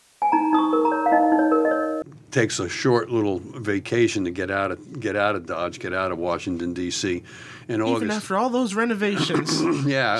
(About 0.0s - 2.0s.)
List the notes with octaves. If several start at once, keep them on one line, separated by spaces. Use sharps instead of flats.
G#5
D#4 A#5
D#4 D#6
C#6
A#4
A#5
C#5
F5
D#4 D#5
D#4
C#5
A#4
D#5
C#5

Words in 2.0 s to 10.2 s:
takes a short little vacation to get out of get out of Dodge, get out of Washington D.C. In Even August. after all those renovations. yeah.